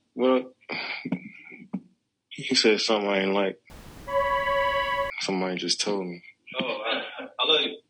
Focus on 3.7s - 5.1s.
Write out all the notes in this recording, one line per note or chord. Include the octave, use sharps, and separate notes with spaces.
C#5 B5